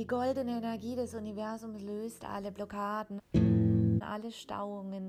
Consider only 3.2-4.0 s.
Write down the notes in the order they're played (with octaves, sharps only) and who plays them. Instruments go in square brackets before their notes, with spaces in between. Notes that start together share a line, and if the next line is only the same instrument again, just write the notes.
[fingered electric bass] F2 A2 E3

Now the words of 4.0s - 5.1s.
alle Stauungen